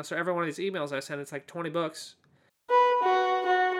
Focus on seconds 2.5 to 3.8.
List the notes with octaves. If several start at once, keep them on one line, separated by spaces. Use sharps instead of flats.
B4
F#4
F#4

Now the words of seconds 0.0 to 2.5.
So every one of these emails I send, it's like twenty books,